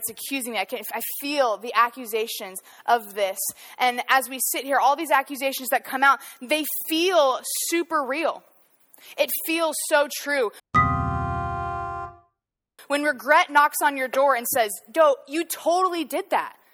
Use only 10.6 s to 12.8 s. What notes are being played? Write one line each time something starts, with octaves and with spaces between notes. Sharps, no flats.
D1 F2 B2 F4 G4 D#6 B6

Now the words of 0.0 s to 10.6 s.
It's accusing me. I, can, I feel the accusations of this. And as we sit here, all these accusations that come out, they feel super real. It feels so true.